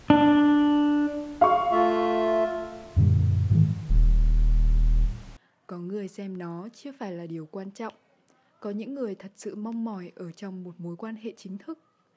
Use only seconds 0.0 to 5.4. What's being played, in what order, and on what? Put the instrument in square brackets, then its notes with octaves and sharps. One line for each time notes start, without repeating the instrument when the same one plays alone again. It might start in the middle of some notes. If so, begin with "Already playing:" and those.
[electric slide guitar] D4
[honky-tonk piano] F5 C#6
[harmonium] A3 F4 E5
[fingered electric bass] F#2 A#2 D3 G3
G#2 D#3 E3 G#3
[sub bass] D#1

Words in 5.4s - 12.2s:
Có người xem nó chưa phải là điều quan trọng. Có những người thật sự mong mỏi ở trong một mối quan hệ chính thức.